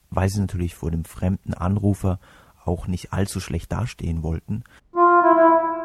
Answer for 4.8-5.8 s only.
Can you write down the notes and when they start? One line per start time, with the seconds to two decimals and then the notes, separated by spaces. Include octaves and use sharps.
4.96 F4
5.23 E4
5.36 E4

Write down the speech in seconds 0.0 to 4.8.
weil sie natürlich vor dem fremden Anrufer auch nicht allzu schlecht dastehen wollten,